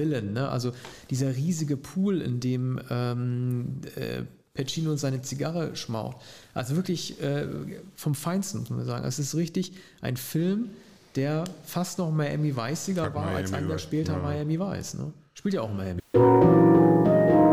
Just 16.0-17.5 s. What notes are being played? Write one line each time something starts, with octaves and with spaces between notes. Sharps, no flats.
A#2 C#4 F#4 A#4 B4
E3 F#3 D4 F4 D5
G#4
G#3 D#5
D#4 F4 A#4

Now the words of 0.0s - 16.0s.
Villen, ne? also dieser riesige Pool, in dem ähm, äh, Pacino seine Zigarre schmaucht. Also wirklich äh, vom Feinsten, muss man sagen. Es ist richtig ein Film, der fast noch Miami Weißiger war, als Miami ein Jahr Vice, später ja. Miami Weiß. Ne? Spielt ja auch Miami.